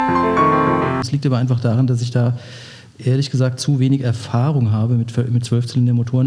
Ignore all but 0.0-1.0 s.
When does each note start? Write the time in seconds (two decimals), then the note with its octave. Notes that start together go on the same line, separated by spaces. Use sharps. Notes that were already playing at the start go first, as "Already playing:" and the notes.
Already playing: C4 A5
0.08 F2
0.15 C6
0.23 A3
0.37 D#3 C#6
0.52 C4
0.67 F2
0.82 C3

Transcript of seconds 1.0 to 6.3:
Das liegt aber einfach daran, dass ich da ehrlich gesagt zu wenig Erfahrung habe mit, mit Zwölfzylindermotoren.